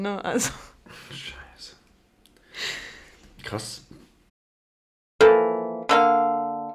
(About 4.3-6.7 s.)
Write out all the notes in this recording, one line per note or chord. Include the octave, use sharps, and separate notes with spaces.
E3 F3 A#3 A4
D3 A#3 F5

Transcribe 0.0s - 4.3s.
Ne? Also, Scheiße. Krass.